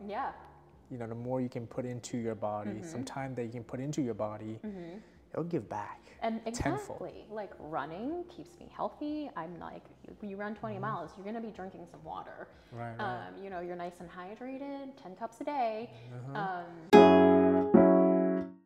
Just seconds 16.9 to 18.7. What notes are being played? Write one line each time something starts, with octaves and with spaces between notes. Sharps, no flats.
F#2 F#3 C#4 E4 G#4
F#3 C#4 E4